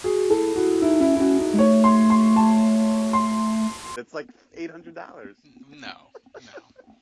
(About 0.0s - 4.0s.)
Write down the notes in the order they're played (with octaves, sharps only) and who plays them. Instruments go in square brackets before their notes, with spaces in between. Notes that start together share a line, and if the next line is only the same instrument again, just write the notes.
[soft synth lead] F#4 [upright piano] G#4
[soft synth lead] E4 [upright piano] A4
[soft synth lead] E4 [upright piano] F#4
[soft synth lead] D#4 [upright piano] E4
[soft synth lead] C#4 [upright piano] E4
[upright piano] E4
[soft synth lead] C#4 [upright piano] F#4
[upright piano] D#4
[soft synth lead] G#3
[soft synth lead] A3 [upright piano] C#5
[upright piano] C6
C6
A5
C6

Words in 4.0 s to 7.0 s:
It's like eight hundred dollars. No, no.